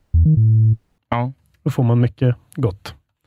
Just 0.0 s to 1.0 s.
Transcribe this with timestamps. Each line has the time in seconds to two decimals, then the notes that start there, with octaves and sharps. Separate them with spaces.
0.14 E2
0.25 D#3
0.37 A2